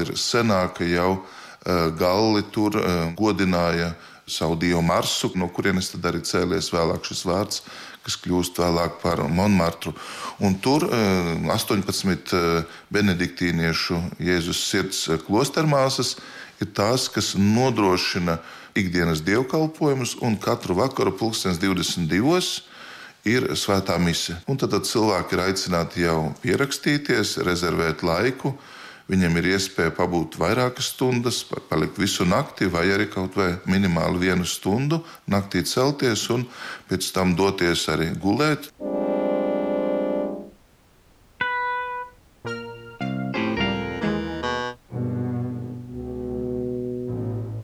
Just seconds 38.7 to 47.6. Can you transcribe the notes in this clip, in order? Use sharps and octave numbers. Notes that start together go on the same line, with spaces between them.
F3 G3 G#3 C4 D4
B4
A#2 A#4 F6
C2 F5
F2 A2 C#4 G4 C5
C#2 A2 G3 A#4 F5
D#2 E3 G#3 A#3
B2
G#1 G2 B2
G#1
C#2 B2
A1